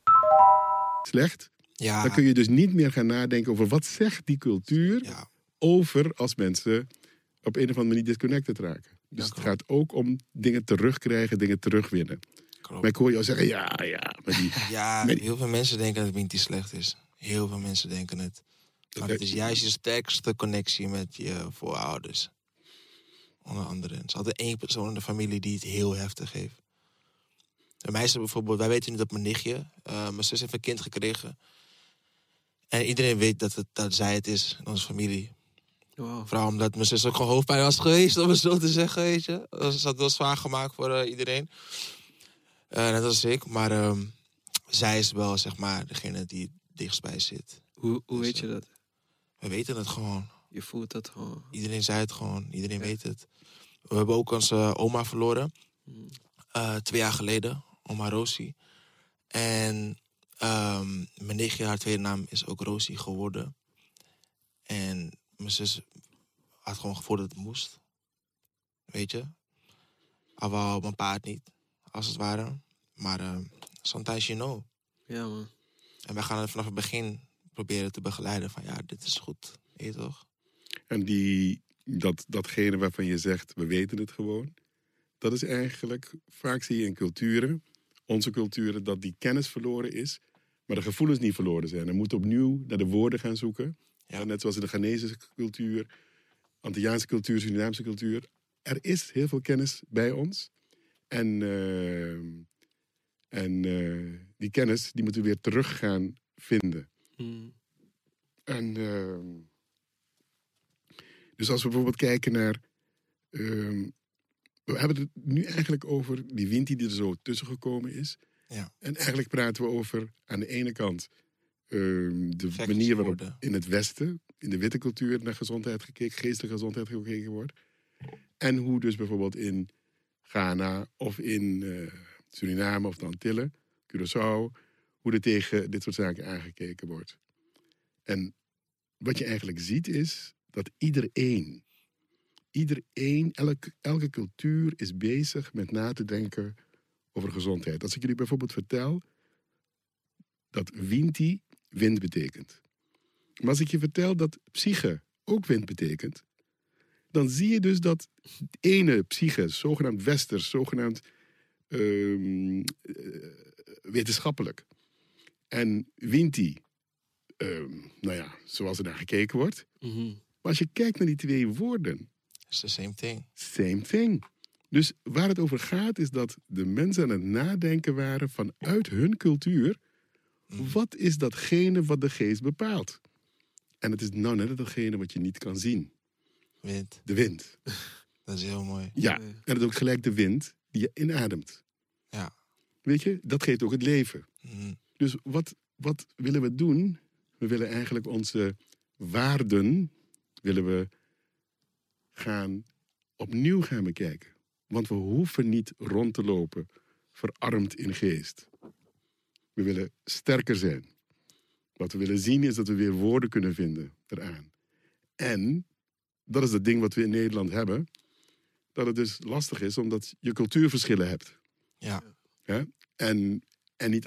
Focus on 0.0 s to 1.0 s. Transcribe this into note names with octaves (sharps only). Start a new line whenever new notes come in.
E6
C6
D#5
G5
B5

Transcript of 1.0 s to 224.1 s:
slecht, Ja, dan kun je dus niet meer gaan nadenken over wat zegt die cultuur ja, over als mensen op een of andere manier disconnected raken. Dus Ja, het gaat ook om dingen terugkrijgen, dingen terugwinnen. klopt. Maar ik hoor jou zeggen, ja, ja, maar die, Ja, heel veel mensen denken dat Winti slecht is. Heel veel mensen denken het. Maar het is juist je sterkste connectie met je voorouders. Onder andere. Er is altijd één persoon in de familie die het heel heftig heeft. Is het bijvoorbeeld, wij weten nu dat mijn nichtje, eh, mijn zus heeft een kind gekregen. En iedereen weet dat, het, dat zij het is in onze familie. Wow. Vooral omdat mijn zus ook gewoon hoofdpijn was geweest, om het zo te zeggen, weet je. Dat is- dat was zwaar gemaakt voor eh, iedereen. Eh, net als ik, maar ehm, zij is wel, zeg maar, degene die het dichtst bij zit. Hoe, hoe Dus, weet je eh, dat? We weten het gewoon. Je voelt dat gewoon. Iedereen zei het gewoon. Iedereen weet het. We hebben ook onze oma verloren. eh, twee jaar geleden. Oma Rosie. En ehm, mijn nichtje, haar tweede naam is ook Rosie geworden. En mijn zus had gewoon gevoeld dat het moest. Weet je? Al wou mijn pa het niet, als het ware. Maar ehm sometimes you know. Ja, man. En wij gaan het vanaf het begin proberen te begeleiden. Van ja, dit is goed. Weet je toch? En die, dat, datgene waarvan je zegt, we weten het gewoon. Dat is eigenlijk, vaak zie je in culturen, onze culturen, dat die kennis verloren is. Maar de gevoelens niet verloren zijn. Er moet opnieuw naar de woorden gaan zoeken. Ja. Net zoals in de Ghanese cultuur, Antilliaanse cultuur, Surinaamse cultuur. Er is heel veel kennis bij ons. En, eh, en eh, die kennis, die moeten we weer terug gaan vinden. Mm. En ehm, dus als we bijvoorbeeld kijken naar. ehm, we hebben het nu eigenlijk over die wind die er zo tussen gekomen is. Ja. En eigenlijk praten we over aan de ene kant ehm, de manier waarop worden. in het Westen, in de witte cultuur, naar gezondheid gekeken, geestelijke gezondheid gekeken wordt. En hoe dus bijvoorbeeld in Ghana of in eh, Suriname of de Antillen, Curaçao, hoe er tegen dit soort zaken aangekeken wordt. En wat je eigenlijk ziet is dat iedereen, iedereen, elke, elke cultuur is bezig met na te denken over gezondheid. Als ik jullie bijvoorbeeld vertel dat winti wind betekent. Maar als ik je vertel dat psyche ook wind betekent, dan zie je dus dat ene psyche, zogenaamd westers, zogenaamd ehm, eh, wetenschappelijk, en winti, ehm, nou ja, zoals er naar gekeken wordt. Mhm. Maar als je kijkt naar die twee woorden, It's the same thing. same thing. Dus waar het over gaat is dat de mensen aan het nadenken waren vanuit hun cultuur. Wat is datgene wat de geest bepaalt? En het is nou net datgene wat je niet kan zien. Wind. De wind. Dat is heel mooi. Ja, en het is ook gelijk de wind die je inademt. Ja. Weet je, dat geeft ook het leven. Mhm. Dus wat, wat willen we doen? We willen eigenlijk onze waarden willen we gaan opnieuw gaan bekijken. Want we hoeven niet rond te lopen verarmd in geest. We willen sterker zijn. Wat we willen zien is dat we weer woorden kunnen vinden eraan. En dat is het ding wat we in Nederland hebben. Dat het dus lastig is omdat je cultuurverschillen hebt. Ja. En, en niet